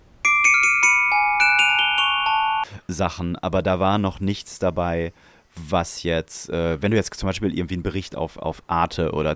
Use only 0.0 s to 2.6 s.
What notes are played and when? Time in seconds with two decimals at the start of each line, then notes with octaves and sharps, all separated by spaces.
0.25 D6 C7 D7
0.44 C#7 D#7
0.54 F6
0.63 C#7 D#7
0.83 B5 C#7 D#7
1.12 G#5
1.40 F#6 D7 E7
1.59 D#7 F7
1.69 A5
1.79 F7 G7
1.98 C#6 F7 G7
2.26 A5